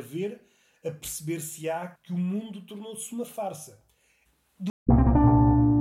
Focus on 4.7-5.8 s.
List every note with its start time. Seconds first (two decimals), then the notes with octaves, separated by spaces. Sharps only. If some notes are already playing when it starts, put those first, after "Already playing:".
4.88 C2 A#2 A#3
4.98 C4
5.07 A#3
5.15 D4
5.23 C2 A#2
5.58 A#2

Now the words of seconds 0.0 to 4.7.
ver, a perceber-se-á que o mundo tornou-se uma farsa. De